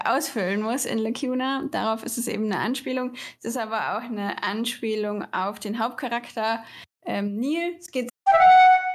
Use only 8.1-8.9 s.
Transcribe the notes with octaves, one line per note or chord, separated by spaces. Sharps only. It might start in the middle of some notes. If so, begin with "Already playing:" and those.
G5
E5
F#5